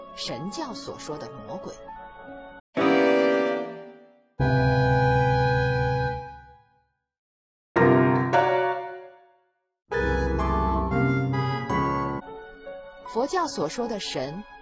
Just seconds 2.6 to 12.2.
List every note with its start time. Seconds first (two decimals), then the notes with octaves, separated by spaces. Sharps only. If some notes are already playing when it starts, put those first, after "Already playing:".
2.77 D3 E3 A#3 B3 C#4 G4 D5
4.40 D1 C#2 C3 B4 G5 G#5
7.76 G1 C3 F3 F4 A#4 A#6
8.33 F#4 C#5 D5 F5 A#5 F#6
9.92 F#1 C2 E3 G#4 A#4 B4 G#5 A6
10.39 A3 G#5 C6 D6
10.91 G2 C3 A#3 C#4 F5
11.33 A#2 C#3 F3 G#4 B5
11.70 C#2 A#2 F3 C#5 B5 B6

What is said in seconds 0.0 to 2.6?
神教所说的魔鬼。